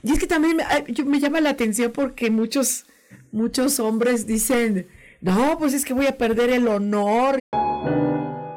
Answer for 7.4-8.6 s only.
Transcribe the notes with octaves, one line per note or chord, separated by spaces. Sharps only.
D2 G#5
C3 D#3 B3 D4